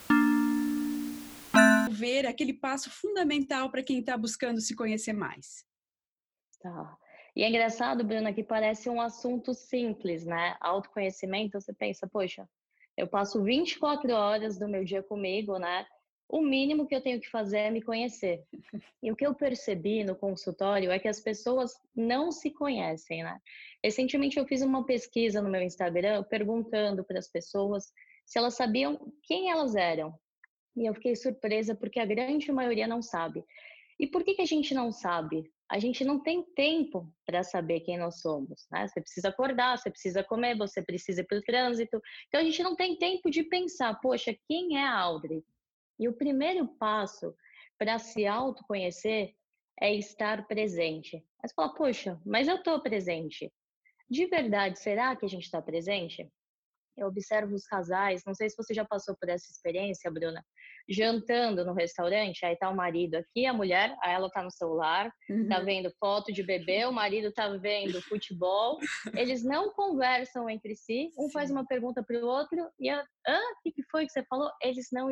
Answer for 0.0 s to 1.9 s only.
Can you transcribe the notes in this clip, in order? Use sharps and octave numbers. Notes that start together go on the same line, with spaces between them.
A#3 D4
A3 C4 E5 F#6 A6